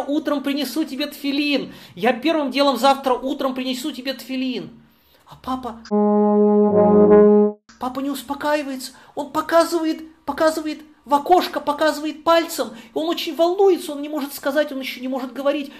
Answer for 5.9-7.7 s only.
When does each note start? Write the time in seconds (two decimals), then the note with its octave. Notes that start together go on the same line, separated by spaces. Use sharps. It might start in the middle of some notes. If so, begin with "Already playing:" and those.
Already playing: G#3
6.71 G#2 F#3 G#3
7.07 G#3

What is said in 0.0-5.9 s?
утром принесу тебе тфилин. Я первым делом завтра утром принесу тебе тфилин. А папа,